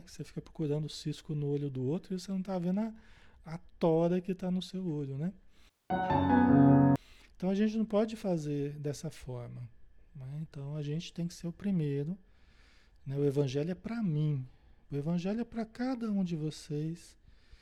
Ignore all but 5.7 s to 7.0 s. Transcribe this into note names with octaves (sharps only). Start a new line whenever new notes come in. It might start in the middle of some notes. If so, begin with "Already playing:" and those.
F#3 F#5
F#2 A5
B3 G#5
C#3
F#3